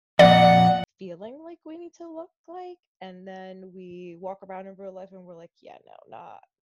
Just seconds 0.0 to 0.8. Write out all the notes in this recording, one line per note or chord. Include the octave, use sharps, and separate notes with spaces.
F2 A#2 D5 F#5